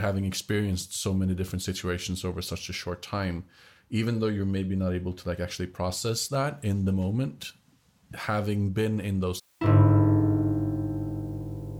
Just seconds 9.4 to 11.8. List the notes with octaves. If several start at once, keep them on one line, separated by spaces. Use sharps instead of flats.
G1 G#2 E4